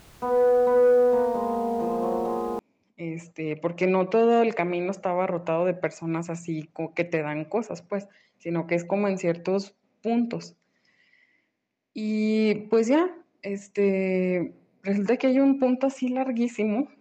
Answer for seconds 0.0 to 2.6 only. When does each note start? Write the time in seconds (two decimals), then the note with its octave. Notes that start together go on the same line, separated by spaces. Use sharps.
0.22 B3
0.67 B3
1.12 A#3
1.34 G#3
1.80 F3
2.03 F#3
2.25 G#3